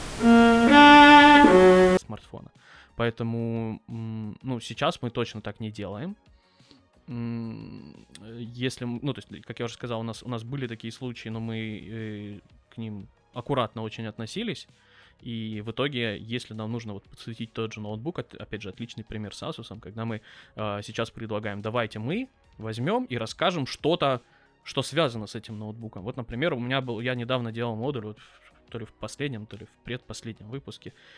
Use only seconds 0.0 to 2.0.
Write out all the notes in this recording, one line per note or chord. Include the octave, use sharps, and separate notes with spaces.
A#3
D4
F#3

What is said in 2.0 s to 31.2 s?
смартфона. Поэтому, ну, сейчас мы точно так не делаем. Если, ну, то есть, как я уже сказал, у нас, у нас были такие случаи, но мы э, к ним аккуратно очень относились. И в итоге, если нам нужно вот подсветить тот же ноутбук, опять же, отличный пример с Asus, когда мы э, сейчас предлагаем, давайте мы возьмем и расскажем что-то что связано с этим ноутбуком. Вот, например, у меня был, я недавно делал модуль, вот, то ли в последнем, то ли в предпоследнем выпуске,